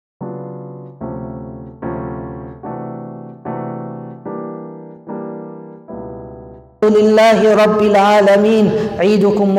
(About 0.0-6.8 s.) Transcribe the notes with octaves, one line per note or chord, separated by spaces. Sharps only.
C#3 F#3 B3 D4 F4
D2 C3 F3 A3 C#4
D2 C3 F3 A3 C#4
C3 E3 A3 D4 F#4
C3 E3 A3 D4 F#4
E3 G3 A#3 D4 G4
E3 G3 A#3 D4 G4
C#2 B2 G3 B3 E4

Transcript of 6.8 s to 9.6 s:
لله رب العالمين. عيدكم